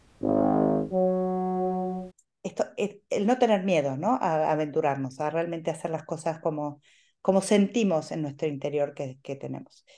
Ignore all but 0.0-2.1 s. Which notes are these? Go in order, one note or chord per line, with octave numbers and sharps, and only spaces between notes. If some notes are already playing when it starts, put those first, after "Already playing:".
G#1
F#3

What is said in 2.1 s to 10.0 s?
esto, el no tener miedo, ¿no? Aventurarnos, a realmente hacer las cosas como, como sentimos en nuestro interior que, tenemos.